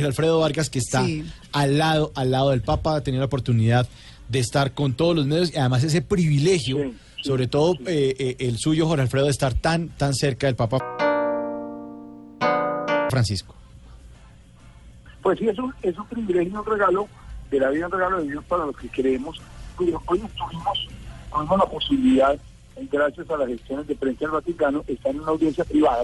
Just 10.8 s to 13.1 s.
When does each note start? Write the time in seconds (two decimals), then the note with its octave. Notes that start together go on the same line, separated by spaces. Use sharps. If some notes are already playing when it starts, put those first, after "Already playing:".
Already playing: B2 F#3 B3 D#4
10.99 A#3 D4
12.41 D3 F3 G#3 B3
12.88 A#3 D4